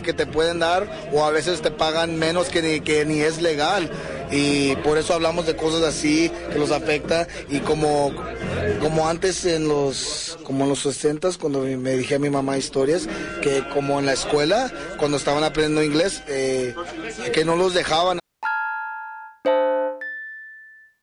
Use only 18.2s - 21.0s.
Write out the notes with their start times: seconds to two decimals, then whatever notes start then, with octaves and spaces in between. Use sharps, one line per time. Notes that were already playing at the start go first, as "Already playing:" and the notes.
18.43 A5 A#5 F6 G#6
19.45 D4 C5 E5 A5
20.01 A6